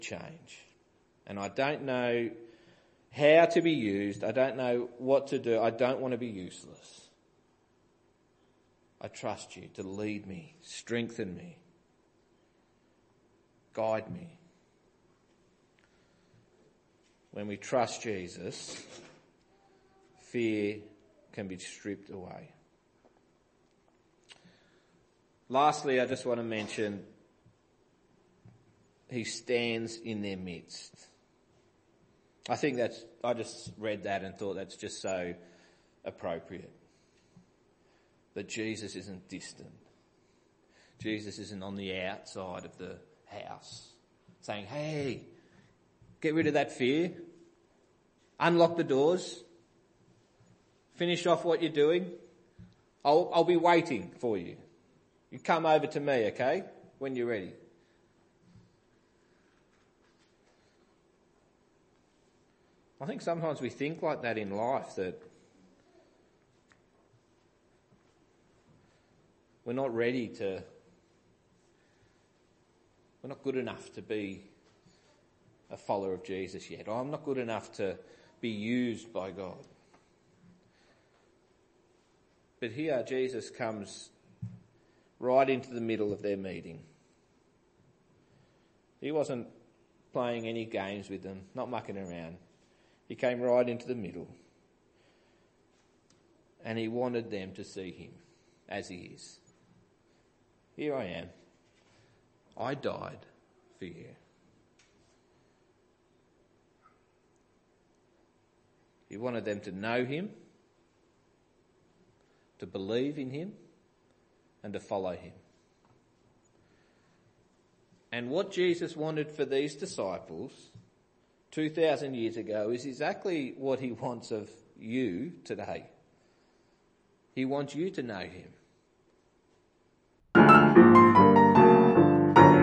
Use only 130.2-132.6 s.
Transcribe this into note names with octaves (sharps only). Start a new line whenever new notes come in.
D2 D3 F3 G#3 F6
E6
F6
A#1 G#2 F3
C6
G2 D3 G3 A#3 B5
A#5
D2 C#3 F#3 A#3 A5
G2 D3 F3
G1 F#2 D3 F3 A#5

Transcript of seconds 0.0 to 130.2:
change. And I don't know how to be used. I don't know what to do. I don't want to be useless. I trust you to lead me, strengthen me, guide me. When we trust Jesus, fear can be stripped away. Lastly, I just want to mention he stands in their midst. I think that's, I just read that and thought that's just so appropriate. That Jesus isn't distant. Jesus isn't on the outside of the house saying, hey, get rid of that fear. Unlock the doors. Finish off what you're doing. I'll, I'll be waiting for you. You come over to me, okay? When you're ready. I think sometimes we think like that in life that we're not ready to, we're not good enough to be a follower of Jesus yet. Or I'm not good enough to be used by God. But here Jesus comes right into the middle of their meeting. He wasn't playing any games with them, not mucking around. He came right into the middle. And he wanted them to see him as he is. Here I am. I died for you. He wanted them to know him, to believe in him, and to follow him. And what Jesus wanted for these disciples 2,000 years ago is exactly what he wants of you today. He wants you to know him,